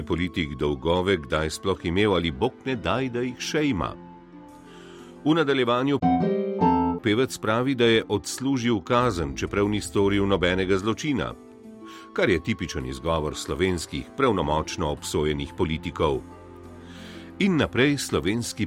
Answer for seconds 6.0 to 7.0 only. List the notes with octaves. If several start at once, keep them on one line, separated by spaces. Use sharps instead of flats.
E2 C4 F#5
G3 G#3 C5
E2 C4 A4 A5 A#5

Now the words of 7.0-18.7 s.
pevec pravi, da je odslužil kazen, čeprav ni storil nobenega zločina, kar je tipičen izgovor slovenskih pravnomočno obsojenih politikov. In naprej slovenski